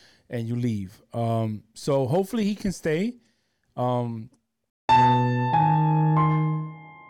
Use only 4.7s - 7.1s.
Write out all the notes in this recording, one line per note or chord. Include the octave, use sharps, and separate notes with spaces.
B2 A5
D#3 G#5
C6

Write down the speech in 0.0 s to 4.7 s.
and you leave. Um, so hopefully he can stay. Um,